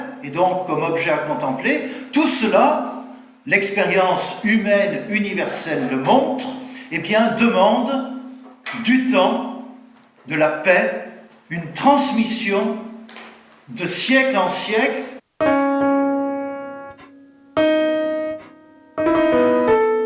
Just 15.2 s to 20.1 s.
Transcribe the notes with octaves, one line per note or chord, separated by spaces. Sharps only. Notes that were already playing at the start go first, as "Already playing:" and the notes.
D#4
C#4
C#4
D#4
D#4
E4
D#4
B3
A4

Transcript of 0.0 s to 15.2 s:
et donc comme objet à contempler, tout cela, l'expérience humaine universelle le montre, eh bien, demande du temps, de la paix, une transmission de siècle en siècle